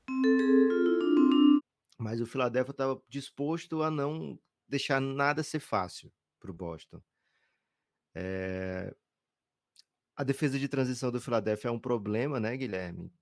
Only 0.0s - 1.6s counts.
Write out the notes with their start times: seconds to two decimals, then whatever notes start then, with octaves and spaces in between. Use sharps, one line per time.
0.08 C4
0.24 A4
0.39 G#4
0.70 F4
0.86 E4
1.01 D4
1.17 C4
1.32 D4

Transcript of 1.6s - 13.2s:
Mas o Philadelphia estava disposto a não deixar nada ser fácil para o Boston. É... A defesa de transição do Philadelphia é um problema, né, Guilherme?